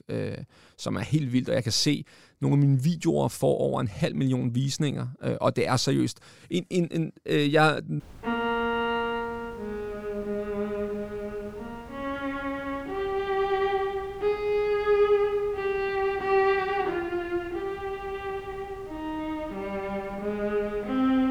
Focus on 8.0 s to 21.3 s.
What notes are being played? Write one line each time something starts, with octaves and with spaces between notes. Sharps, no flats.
A#3
G#3
G#3
G#3
A#3
C#4
G4
G#4
G4
G4
F4
G4
D#4
G3
G#3
C4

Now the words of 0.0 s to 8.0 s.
øh, som er helt vildt, og jeg kan se, nogle af mine videoer får over en halv million visninger, øh, og det er seriøst. En, en, en, øh, jeg,